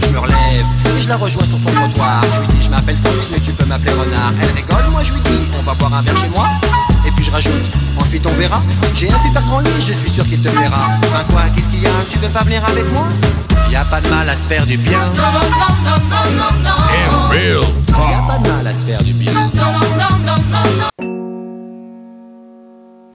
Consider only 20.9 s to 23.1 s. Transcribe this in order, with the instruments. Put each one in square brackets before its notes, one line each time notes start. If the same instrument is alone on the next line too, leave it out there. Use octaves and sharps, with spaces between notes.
[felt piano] F#3 A#3 E7